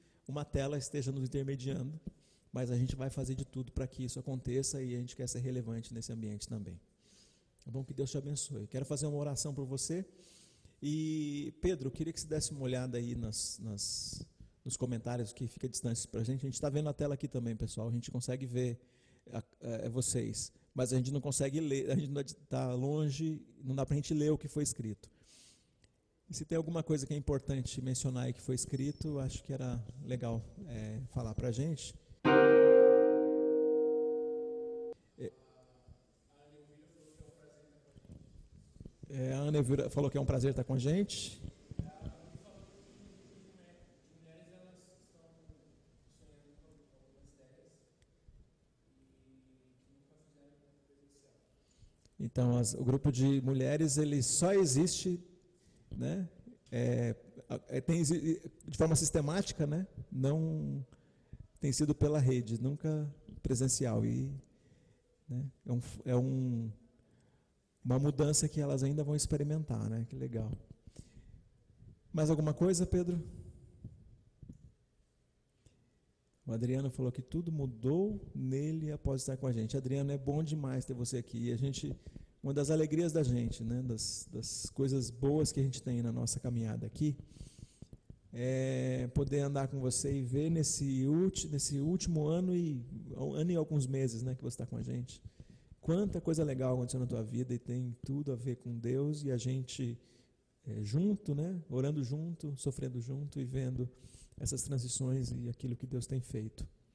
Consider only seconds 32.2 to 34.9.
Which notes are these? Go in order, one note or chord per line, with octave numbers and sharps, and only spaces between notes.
C4 D#4 G4 A#4 F#5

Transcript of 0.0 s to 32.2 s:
uma tela esteja nos intermediando, mas a gente vai fazer de tudo para que isso aconteça e a gente quer ser relevante nesse ambiente também. É bom que Deus te abençoe. Quero fazer uma oração por você. E Pedro, queria que você desse uma olhada aí nas, nas nos comentários que fica distante para a gente. A gente está vendo a tela aqui também, pessoal. A gente consegue ver a, a, a vocês mas a gente não consegue ler, a gente está longe, não dá para a gente ler o que foi escrito. E se tem alguma coisa que é importante mencionar aí que foi escrito, acho que era legal é, falar para a gente.